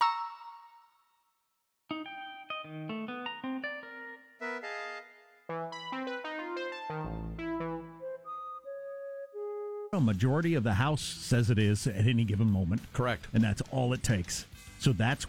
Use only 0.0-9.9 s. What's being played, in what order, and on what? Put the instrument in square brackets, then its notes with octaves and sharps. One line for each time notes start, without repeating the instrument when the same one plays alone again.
[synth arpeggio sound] A#5 C#6 E6
[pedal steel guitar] D#4
G5
D#5
D#3
A3
B3
A#5
C4
D5
A#4
[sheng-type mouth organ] B3 A#4 B4 E5
G#4 D#5 F5 A5
[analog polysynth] E3
B5
C4
B4
D#4
F4
C5
A5
D#3
A1
E4
E3
[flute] C5
D#6
C#5
G#4